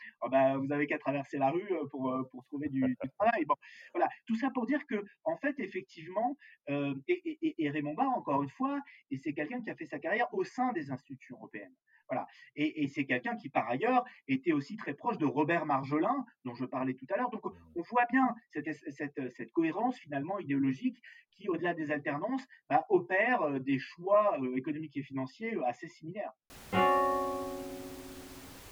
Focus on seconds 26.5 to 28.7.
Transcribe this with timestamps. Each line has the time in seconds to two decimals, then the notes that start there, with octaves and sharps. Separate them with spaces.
26.72 C4 C#4 F#4 D5